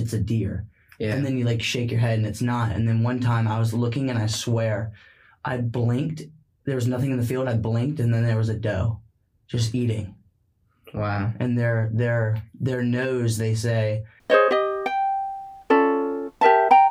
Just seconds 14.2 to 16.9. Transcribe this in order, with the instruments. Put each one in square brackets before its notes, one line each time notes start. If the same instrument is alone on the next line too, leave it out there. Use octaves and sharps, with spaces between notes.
[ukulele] G#4 C5 C#5 D#5
G4 D#5
G5
C#4 F4 A4 D5
G4 A#4 E5 A5
G5 A#5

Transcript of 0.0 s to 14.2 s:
it's a deer. yeah. And then you like shake your head and it's not. And then one time I was looking and I swear I blinked. There was nothing in the field. I blinked and then there was a doe just eating. wow. And their their their nose, they say,